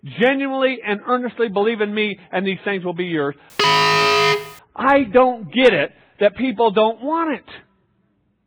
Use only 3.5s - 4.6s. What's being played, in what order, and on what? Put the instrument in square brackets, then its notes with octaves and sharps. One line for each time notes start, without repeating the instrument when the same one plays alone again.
[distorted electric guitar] G#4 B5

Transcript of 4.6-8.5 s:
I don't get it that people don't want it.